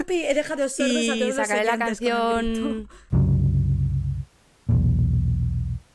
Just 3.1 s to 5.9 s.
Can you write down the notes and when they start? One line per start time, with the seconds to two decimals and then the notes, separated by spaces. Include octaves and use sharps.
3.12 C2 F#2 C#3 F#3
4.69 B1 E2 A#2